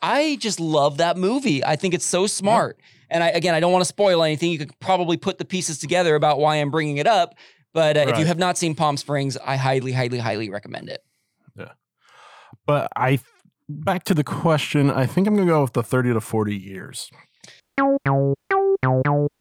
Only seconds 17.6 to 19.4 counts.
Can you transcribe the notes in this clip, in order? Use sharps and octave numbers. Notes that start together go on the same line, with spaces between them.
C#4
C#3
G4
C3
D3